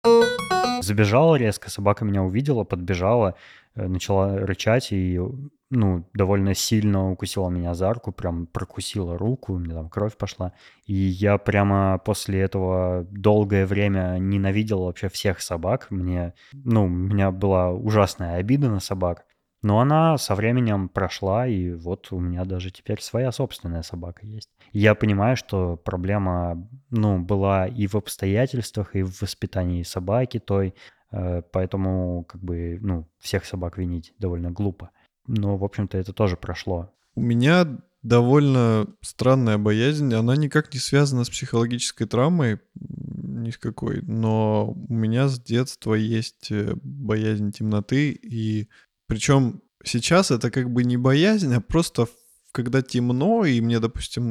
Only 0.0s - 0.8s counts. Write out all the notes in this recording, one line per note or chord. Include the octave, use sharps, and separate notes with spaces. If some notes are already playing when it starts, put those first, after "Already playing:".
A#3
B4
C#6
F#4
B3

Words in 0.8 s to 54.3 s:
забежал резко, собака меня увидела, подбежала, э, начала рычать, и, ну, довольно сильно укусила меня за руку, прям прокусила руку, у меня там кровь пошла. И я прямо после этого долгое время ненавидел вообще всех собак. Мне, ну, у меня была ужасная обида на собак. Но она со временем прошла, и вот у меня даже теперь своя собственная собака есть. я понимаю, что проблема, ну, была и в обстоятельствах, и в воспитании собаки той, э, поэтому, как бы, ну, всех собак винить довольно глупо. Но, в общем-то, это тоже прошло. У меня довольно странная боязнь. Она никак не связана с психологической травмой, ни с какой. Но у меня с детства есть э, боязнь темноты, и причем сейчас это как бы не боязнь, а просто когда темно, и мне, допустим,